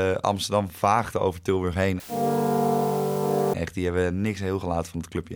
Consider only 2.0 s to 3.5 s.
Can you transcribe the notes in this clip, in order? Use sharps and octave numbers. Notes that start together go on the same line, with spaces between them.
G2 D3 G3 A#3
A#3 D4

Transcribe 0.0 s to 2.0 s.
Amsterdam vaagde over Tilburg heen.